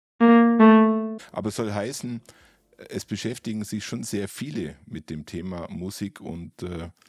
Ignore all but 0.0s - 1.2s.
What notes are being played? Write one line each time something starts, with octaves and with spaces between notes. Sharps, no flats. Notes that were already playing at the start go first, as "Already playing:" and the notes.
A#3
A3